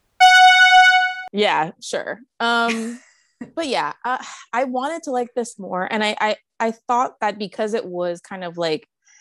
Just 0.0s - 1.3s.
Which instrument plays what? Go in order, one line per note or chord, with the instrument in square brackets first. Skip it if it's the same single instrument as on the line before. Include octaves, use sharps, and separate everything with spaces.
[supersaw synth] F#5